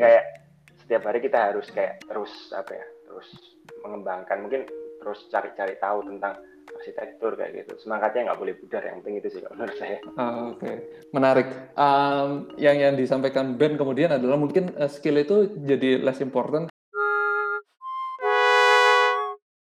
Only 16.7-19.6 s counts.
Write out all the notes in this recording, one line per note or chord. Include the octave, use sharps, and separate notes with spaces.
G#4 D#6 F6
C6
G#4 B4 F#5 C#6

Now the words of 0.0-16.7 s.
kayak setiap hari kita harus kayak terus apa ya terus mengembangkan mungkin terus cari-cari tahu tentang arsitektur kayak gitu semangatnya nggak boleh pudar yang penting itu sih menurut saya uh, oke okay. menarik um, yang yang disampaikan Ben kemudian adalah mungkin uh, skill itu jadi less important